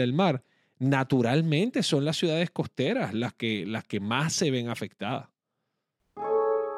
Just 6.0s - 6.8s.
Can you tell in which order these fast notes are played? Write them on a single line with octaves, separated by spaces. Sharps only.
G#4 G#5 A4 C#5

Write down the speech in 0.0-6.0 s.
del mar, naturalmente son las ciudades costeras las que, las que más se ven afectadas.